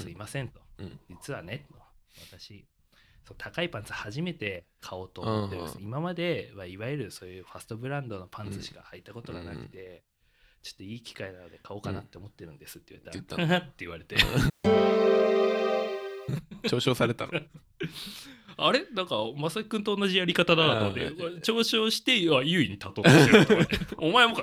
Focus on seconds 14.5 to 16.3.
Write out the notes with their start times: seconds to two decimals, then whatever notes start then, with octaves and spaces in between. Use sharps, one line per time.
14.64 G3 A3 G4 C5 D#5